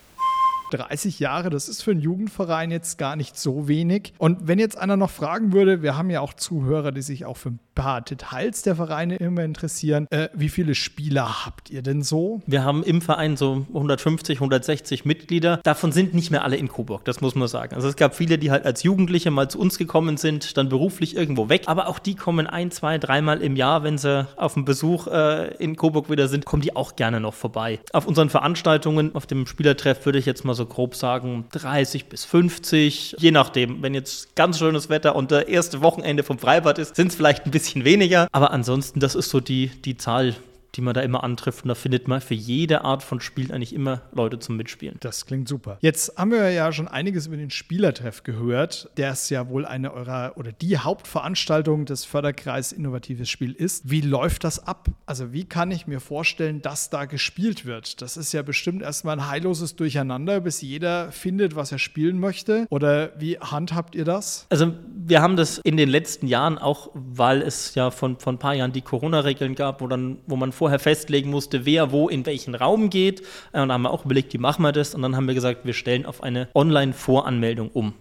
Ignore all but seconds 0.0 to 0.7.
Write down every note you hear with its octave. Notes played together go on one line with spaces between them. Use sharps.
C6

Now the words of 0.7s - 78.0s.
30 Jahre, das ist für einen Jugendverein jetzt gar nicht so wenig. Und wenn jetzt einer noch fragen würde, wir haben ja auch Zuhörer, die sich auch für ein paar Details der Vereine immer interessieren. Äh, wie viele Spieler habt ihr denn so? Wir haben im Verein so 150, 160 Mitglieder. Davon sind nicht mehr alle in Coburg, das muss man sagen. Also es gab viele, die halt als Jugendliche mal zu uns gekommen sind, dann beruflich irgendwo weg. Aber auch die kommen ein, zwei, dreimal im Jahr, wenn sie auf dem Besuch äh, in Coburg wieder sind, kommen die auch gerne noch vorbei. Auf unseren Veranstaltungen, auf dem Spielertreff würde ich jetzt mal so grob sagen, 30 bis 50, je nachdem. Wenn jetzt ganz schönes Wetter und der erste Wochenende vom Freibad ist, sind es vielleicht ein bisschen bisschen weniger. Aber ansonsten, das ist so die, die Zahl, die man da immer antrifft. Und da findet man für jede Art von Spiel eigentlich immer Leute zum Mitspielen. Das klingt super. Jetzt haben wir ja schon einiges über den Spielertreff gehört, der ist ja wohl eine eurer oder die Hauptveranstaltung des Förderkreis Innovatives Spiel ist. Wie läuft das ab? Also wie kann ich mir vorstellen, dass da gespielt wird? Das ist ja bestimmt erstmal ein heilloses Durcheinander, bis jeder findet, was er spielen möchte. Oder wie handhabt ihr das? Also wir haben das in den letzten Jahren auch, weil es ja von, von ein paar Jahren die Corona-Regeln gab, wo, dann, wo man vorher festlegen musste, wer wo in welchen Raum geht. Äh, und da haben wir auch überlegt, wie machen wir das? Und dann haben wir gesagt, wir stellen auf eine Online-Voranmeldung um.